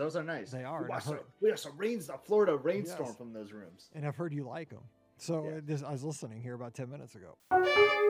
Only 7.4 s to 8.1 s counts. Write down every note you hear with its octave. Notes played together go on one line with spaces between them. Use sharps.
F#4
D5
G#4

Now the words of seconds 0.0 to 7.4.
Those are nice. They are, We I've some, heard- we have some rains. A Florida rainstorm Yes. from those rooms. and I've heard you like them. So Yeah. this, I was listening here about ten minutes ago.